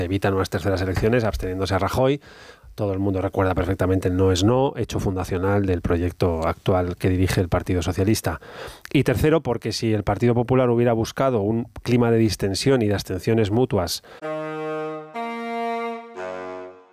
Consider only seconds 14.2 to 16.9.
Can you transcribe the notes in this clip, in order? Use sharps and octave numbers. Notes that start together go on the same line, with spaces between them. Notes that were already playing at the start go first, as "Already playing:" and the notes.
D#3
A#3
F#2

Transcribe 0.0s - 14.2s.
evitan unas terceras elecciones absteniéndose a Rajoy, todo el mundo recuerda perfectamente el no es no, hecho fundacional del proyecto actual que dirige el Partido Socialista. Y tercero, porque si el Partido Popular hubiera buscado un clima de distensión y de abstenciones mutuas